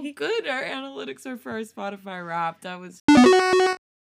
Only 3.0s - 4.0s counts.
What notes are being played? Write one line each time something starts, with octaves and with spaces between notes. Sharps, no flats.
D4
B3
F#4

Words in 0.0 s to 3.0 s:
good our analytics are for our Spotify Wrapped. I was